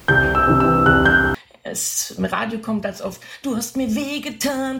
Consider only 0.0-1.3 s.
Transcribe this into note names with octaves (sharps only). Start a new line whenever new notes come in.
C2 G6
E6
C3 E3
E6
C2 F#6
G6